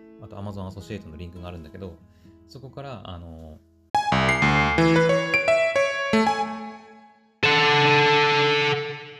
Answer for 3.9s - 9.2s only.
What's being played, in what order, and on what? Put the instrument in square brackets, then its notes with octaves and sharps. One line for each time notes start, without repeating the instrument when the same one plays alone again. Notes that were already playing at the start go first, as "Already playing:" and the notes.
[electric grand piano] G#5
C2
C7
D2
E3
B4
C#5
D7
E5
C#5
A3
G#5
[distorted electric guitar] A4 F#5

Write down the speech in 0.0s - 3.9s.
あと Amazon アソシエイトのリンクがあるんだけど、そこから、あの、